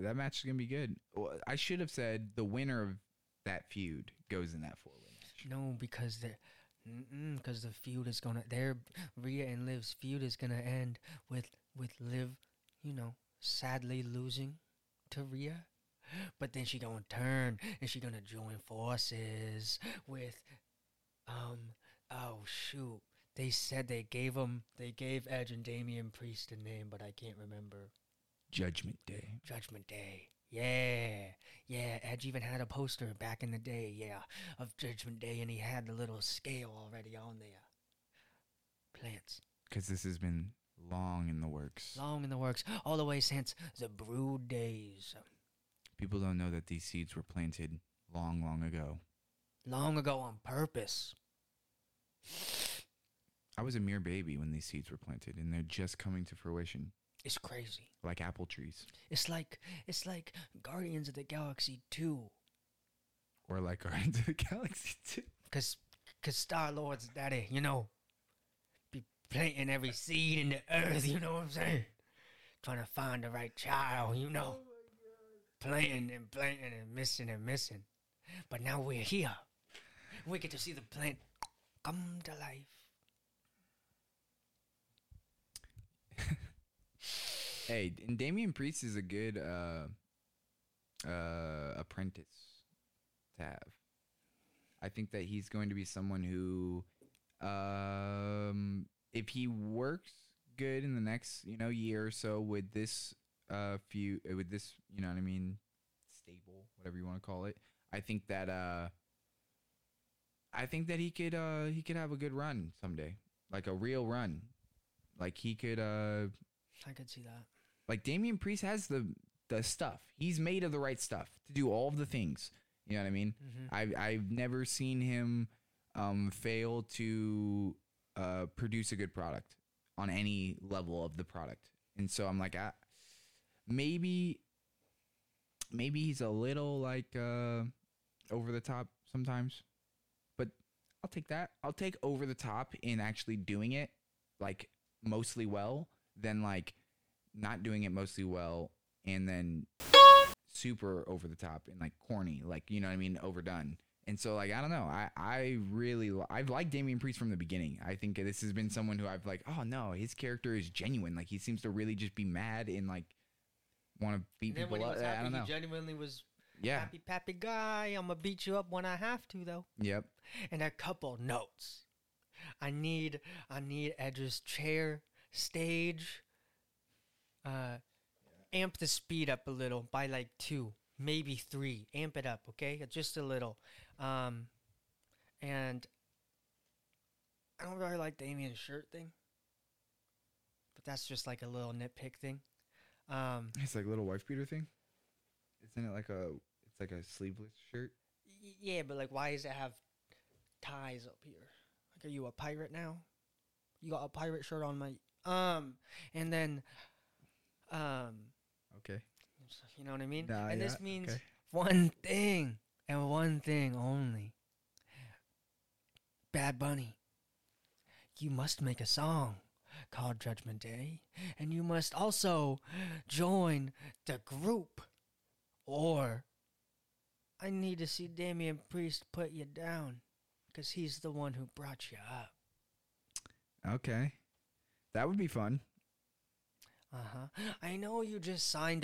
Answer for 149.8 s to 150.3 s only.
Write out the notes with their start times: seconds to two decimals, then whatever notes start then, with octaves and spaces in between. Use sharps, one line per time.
149.94 C#5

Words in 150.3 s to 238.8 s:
super over the top and like corny, like you know what I mean, overdone. And so like I don't know, I I really li- I've liked Damian Priest from the beginning. I think this has been someone who I've like, oh no, his character is genuine. Like he seems to really just be mad and like want to beat And then when people he up. was I happy, don't know. he genuinely was Yeah. happy pappy guy. I'm gonna beat you up when I have to, though. Yep. and a couple notes. I need I need Edge's chair, stage. Uh, amp the speed up a little by like two, maybe three. Amp it up, okay? Just a little. Um, and I don't really like Damian's shirt thing, but that's just like a little nitpick thing. Um, It's like a little wife beater thing. Isn't it like a? It's like a sleeveless shirt. yeah, but like, why does it have ties up here? Like, are you a pirate now? You got a pirate shirt on my um, and then um, Okay. you know what I mean? Nah, and yeah, this means okay. one thing and one thing only. Bad Bunny, you must make a song called Judgment Day, and you must also join the group, or I need to see Damian Priest put you down, because he's the one who brought you up. Okay. That would be fun. Uh huh. I know you just signed